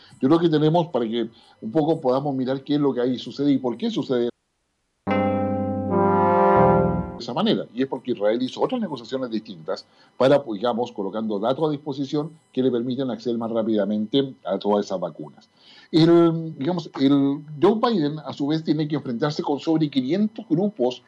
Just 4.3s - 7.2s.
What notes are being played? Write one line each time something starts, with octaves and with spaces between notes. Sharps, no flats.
G2 G#3 C4
F3 G3
B1 E2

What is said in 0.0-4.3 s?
yo creo que tenemos para que un poco podamos mirar qué es lo que ahí sucede y por qué sucede de